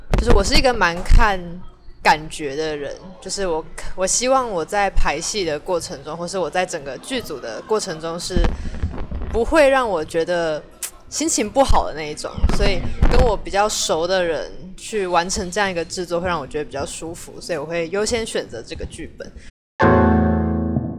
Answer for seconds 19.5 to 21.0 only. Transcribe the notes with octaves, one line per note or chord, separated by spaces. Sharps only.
E2 A2 F#4 C5 C#5 A5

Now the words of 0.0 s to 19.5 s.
就是我是一个蛮看感觉的人，就是我我希望我在排戏的过程中，或是我在整个剧组的过程中是不会让我觉得心情不好的那一种，所以跟我比较熟的人去完成这样一个制作，会让我觉得比较舒服，所以我会优先选择这个剧本。